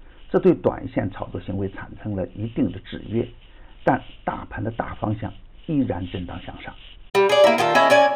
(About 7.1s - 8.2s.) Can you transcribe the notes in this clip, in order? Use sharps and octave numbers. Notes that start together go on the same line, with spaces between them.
G3
G#4 D5
A#3 E4
D#3 F4 G4 A4
C#4 E4 G#4 D#5
C#4 D5 G#5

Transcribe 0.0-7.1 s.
这对短线炒作行为产生了一定的制约。但大盘的大方向依然震荡向上。